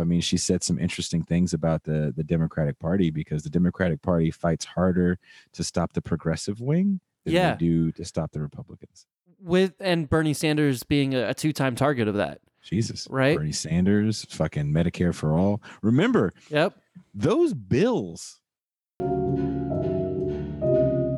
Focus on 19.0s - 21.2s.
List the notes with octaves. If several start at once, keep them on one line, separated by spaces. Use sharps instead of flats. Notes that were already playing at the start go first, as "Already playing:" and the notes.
Already playing: D2 C#3 F#3 F5
D2 C#3 F3
F#2 D#3 F#3 E5
D2 D3 F#3
C#2 C3 F3 D#5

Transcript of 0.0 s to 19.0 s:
I mean, she said some interesting things about the the Democratic Party because the Democratic Party fights harder to stop the progressive wing than Yeah. they do to stop the Republicans. with and Bernie Sanders being a, a two time target of that. Jesus, Right. Bernie Sanders, fucking Medicare for all. Remember, Yep. those bills